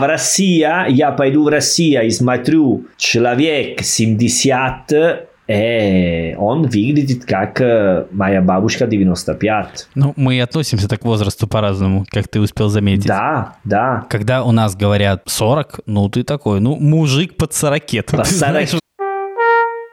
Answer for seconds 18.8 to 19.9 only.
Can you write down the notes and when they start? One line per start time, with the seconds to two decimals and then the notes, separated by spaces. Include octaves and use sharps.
19.00 G4
19.37 A#4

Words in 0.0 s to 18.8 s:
в России, я пойду в Россию и смотрю, человек 70 э, он выглядит как э, моя бабушка 95. Ну, мы и относимся так к возрасту по-разному, как ты успел заметить. Да, да. Когда у нас говорят 40, ну ты такой, ну мужик под 40. По 40, вот